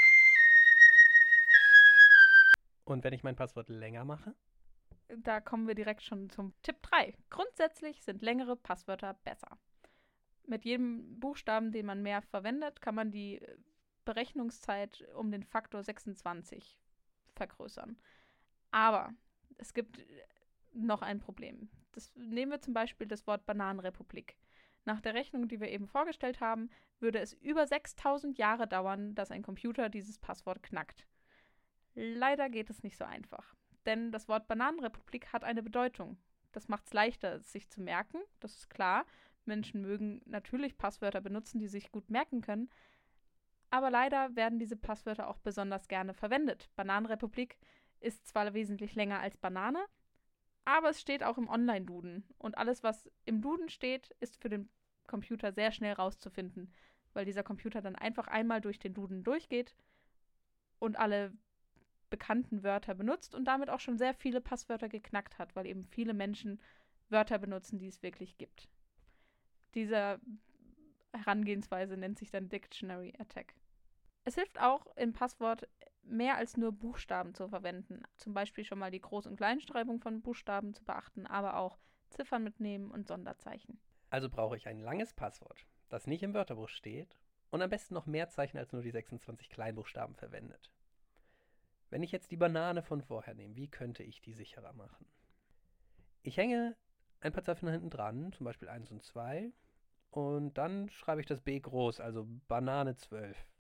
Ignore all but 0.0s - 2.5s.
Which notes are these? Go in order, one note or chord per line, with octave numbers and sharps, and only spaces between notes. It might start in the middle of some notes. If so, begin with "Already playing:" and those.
Already playing: C7
A#6
A#6
G#6
G6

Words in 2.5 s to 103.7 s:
Und wenn ich mein Passwort länger mache? Da kommen wir direkt schon zum Tipp 3. Grundsätzlich sind längere Passwörter besser. Mit jedem Buchstaben, den man mehr verwendet, kann man die Berechnungszeit um den Faktor 26 vergrößern. Aber es gibt noch ein Problem. Das, nehmen wir zum Beispiel das Wort Bananenrepublik. Nach der Rechnung, die wir eben vorgestellt haben, würde es über 6000 Jahre dauern, dass ein Computer dieses Passwort knackt. Leider geht es nicht so einfach. Denn das Wort Bananenrepublik hat eine Bedeutung. Das macht es leichter, es sich zu merken, das ist klar. Menschen mögen natürlich Passwörter benutzen, die sich gut merken können. Aber leider werden diese Passwörter auch besonders gerne verwendet. Bananenrepublik ist zwar wesentlich länger als Banane, aber es steht auch im Online-Duden. Und alles, was im Duden steht, ist für den Computer sehr schnell rauszufinden, weil dieser Computer dann einfach einmal durch den Duden durchgeht und alle bekannten Wörter benutzt und damit auch schon sehr viele Passwörter geknackt hat, weil eben viele Menschen Wörter benutzen, die es wirklich gibt. Diese Herangehensweise nennt sich dann Dictionary Attack. Es hilft auch, im Passwort mehr als nur Buchstaben zu verwenden. Zum Beispiel schon mal die Groß- und Kleinschreibung von Buchstaben zu beachten, aber auch Ziffern mitnehmen und Sonderzeichen. Also brauche ich ein langes Passwort, das nicht im Wörterbuch steht und am besten noch mehr Zeichen als nur die 26 Kleinbuchstaben verwendet. Wenn ich jetzt die Banane von vorher nehme, wie könnte ich die sicherer machen? Ich hänge ein paar Ziffern hinten dran, zum Beispiel 1 und 2, und dann schreibe ich das B groß, also Banane 12.